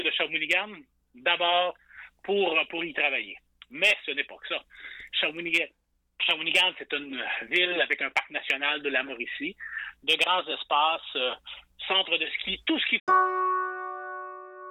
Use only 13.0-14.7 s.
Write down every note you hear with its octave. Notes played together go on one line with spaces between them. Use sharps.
F#4 D5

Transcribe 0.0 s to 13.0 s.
de Shawinigan, d'abord pour, pour y travailler. Mais ce n'est pas que ça. Shawinigan, c'est une ville avec un parc national de la Mauricie, de grands espaces, euh, centre de ski, tout ce qu'il